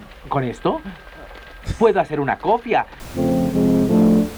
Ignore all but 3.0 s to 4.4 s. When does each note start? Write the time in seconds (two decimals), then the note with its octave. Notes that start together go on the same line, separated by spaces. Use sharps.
3.13 F2 C#3 F3 A3 C4
3.49 F2 C3 F3 G#3 C4
3.85 A2 F3 A3 D4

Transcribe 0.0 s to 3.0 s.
¿Con esto? Puedo hacer una copia,